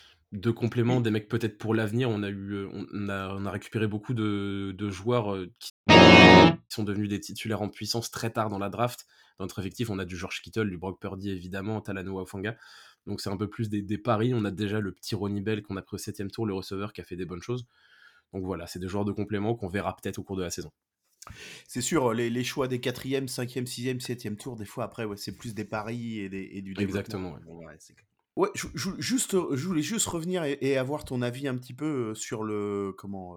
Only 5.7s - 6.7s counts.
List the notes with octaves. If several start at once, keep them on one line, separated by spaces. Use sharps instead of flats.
A#1 F#2 E3 D#4